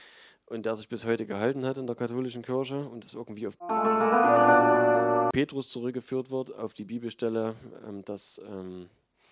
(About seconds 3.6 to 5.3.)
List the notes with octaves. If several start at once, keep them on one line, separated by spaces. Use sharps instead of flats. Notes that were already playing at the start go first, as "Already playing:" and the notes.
Already playing: F3
A3 A4
G#3
A3 A4
G#3 A#3 A#4
B3 B4
A#2 D4 D5
D4 D5
B2 D4 D5
F#3
A#3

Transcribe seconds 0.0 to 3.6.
und der sich bis heute gehalten hat in der katholischen Kirche und das irgendwie auf